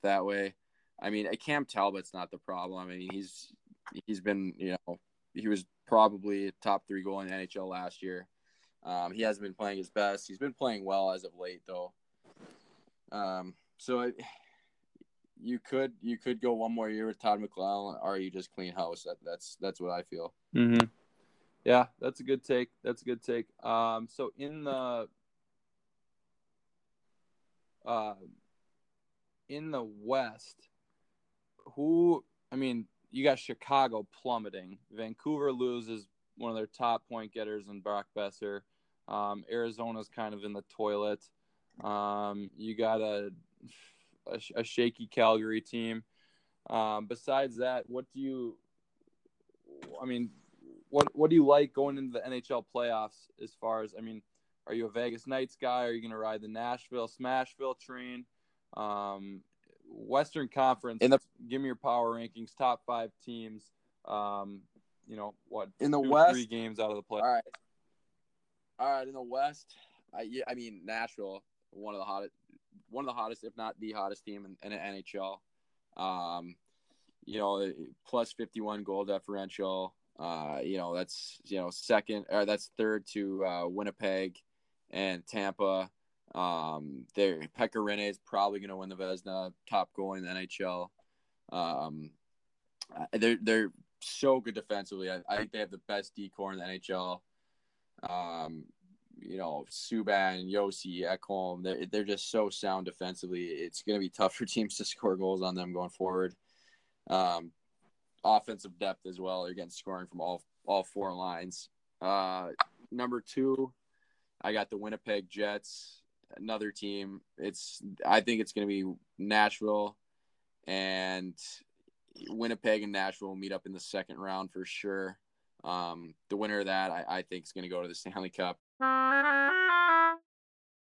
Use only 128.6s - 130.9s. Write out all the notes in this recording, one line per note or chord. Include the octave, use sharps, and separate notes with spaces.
C4
C#4
D4
C#4
F#4
F4
E4